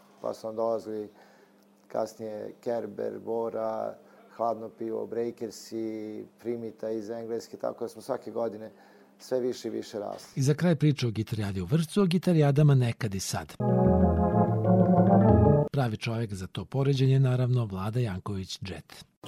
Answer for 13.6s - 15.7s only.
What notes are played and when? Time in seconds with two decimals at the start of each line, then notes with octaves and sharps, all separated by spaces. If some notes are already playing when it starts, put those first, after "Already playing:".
Already playing: B2 G#3
13.69 F#3
13.85 E2
14.01 F3
14.17 F3
14.32 A2
14.48 A2
14.64 F3 F#3
14.80 F3
14.86 F#3
14.97 A2 F#3
15.07 G3
15.13 A2
15.21 A3
15.29 F2 G#3
15.45 D3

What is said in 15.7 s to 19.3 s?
Pravi čovjek za to poređenje je naravno Vlada Janković Jet.